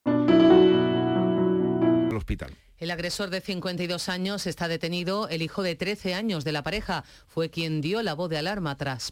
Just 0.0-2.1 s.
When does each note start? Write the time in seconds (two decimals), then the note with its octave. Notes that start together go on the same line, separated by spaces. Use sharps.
0.06 B2 D4
0.28 F#3 E4
0.40 E4
0.50 F#3 F#4
0.72 B2
0.94 B2
1.16 F#3
1.38 F#3
1.60 B2
1.81 B2 E4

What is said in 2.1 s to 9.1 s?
el hospital. El agresor de 52 años está detenido. El hijo de 13 años de la pareja fue quien dio la voz de alarma tras